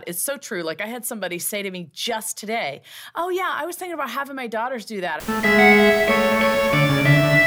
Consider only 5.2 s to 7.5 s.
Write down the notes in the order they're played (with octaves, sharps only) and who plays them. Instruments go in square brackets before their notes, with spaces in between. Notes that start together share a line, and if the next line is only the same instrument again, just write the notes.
[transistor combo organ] A3
[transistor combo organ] G#3 [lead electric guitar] E5
[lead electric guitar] F#5
E5
[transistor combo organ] A3 [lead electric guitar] C#5
[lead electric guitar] C#5
[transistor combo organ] D3 [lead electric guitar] D5
[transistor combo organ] C#3
[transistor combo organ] D3 [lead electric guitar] E5
[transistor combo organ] D3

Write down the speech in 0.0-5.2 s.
It's so true. Like I had somebody say to me just today, "Oh yeah, I was thinking about having my daughters do that.